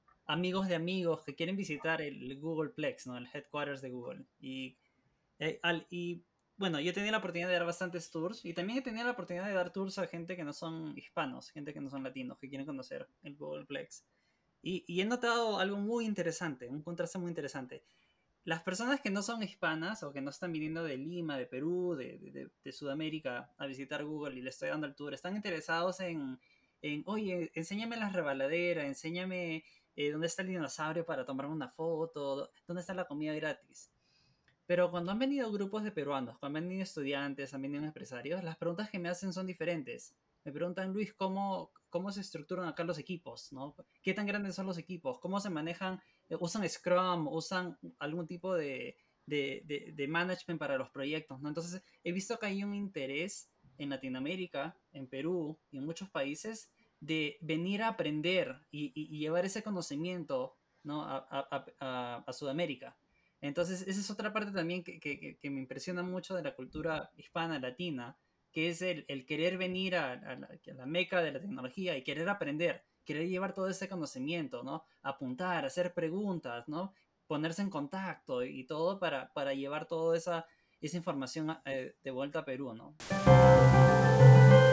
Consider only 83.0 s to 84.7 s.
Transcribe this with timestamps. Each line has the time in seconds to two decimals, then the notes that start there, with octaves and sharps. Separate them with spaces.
83.10 G3 D5
83.26 C2 C5
83.42 G3 B4
83.57 C2 B4
83.73 C2 G4
83.88 C2 A4
84.03 G3 A4
84.19 C3 B4
84.35 G3 B4
84.50 G3 C5